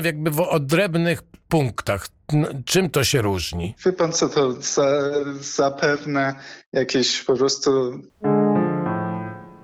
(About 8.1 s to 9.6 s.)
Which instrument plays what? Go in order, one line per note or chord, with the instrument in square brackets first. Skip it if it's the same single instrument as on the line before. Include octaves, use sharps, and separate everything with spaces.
[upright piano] D3 [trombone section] G#3
[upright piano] F3
A2